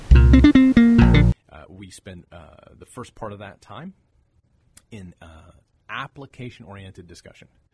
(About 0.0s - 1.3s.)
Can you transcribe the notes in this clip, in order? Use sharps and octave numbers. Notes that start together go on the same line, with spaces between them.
C2 A#2
C4
D4
C4
A#3
A#1 A#2
D3